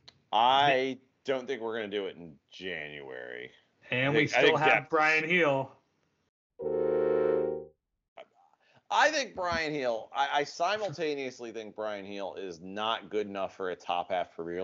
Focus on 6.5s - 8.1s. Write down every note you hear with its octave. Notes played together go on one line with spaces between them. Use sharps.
D#2 F#4 G4 A4 A#4 C5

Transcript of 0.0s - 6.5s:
I don't think we're gonna do it in January. And we still have depth- Bryan Gil.